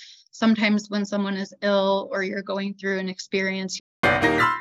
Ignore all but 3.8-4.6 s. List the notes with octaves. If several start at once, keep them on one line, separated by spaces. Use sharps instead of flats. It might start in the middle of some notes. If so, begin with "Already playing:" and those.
F#1 B1 B3 D5 G6 C7
D#1 A#3 D#4 A#6
B5 C6 E6 F6 A6 B6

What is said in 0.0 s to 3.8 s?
sometimes when someone is ill or you're going through an experience,